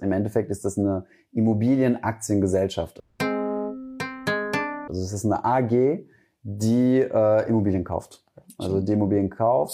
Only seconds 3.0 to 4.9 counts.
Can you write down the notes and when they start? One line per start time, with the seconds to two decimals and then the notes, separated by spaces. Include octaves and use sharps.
3.20 G#3 C4
4.00 C4
4.27 G#3
4.53 D4